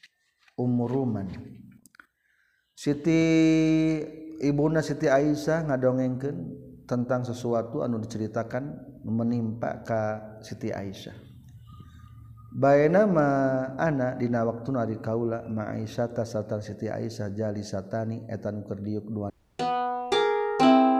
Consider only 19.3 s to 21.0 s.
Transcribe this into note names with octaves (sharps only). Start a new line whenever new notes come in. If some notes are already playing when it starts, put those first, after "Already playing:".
B3
G#4 A#4 D6
C4 E4